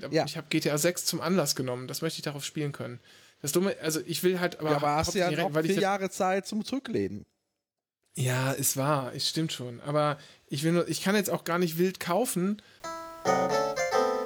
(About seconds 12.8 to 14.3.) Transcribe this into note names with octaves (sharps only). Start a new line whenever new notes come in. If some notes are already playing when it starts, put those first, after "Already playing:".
E4
C2 A2 F#3 D5 D#5 F#5
D3 A3 C#4 A4
C5 D5 F5
A3 B3 C4 G4 A4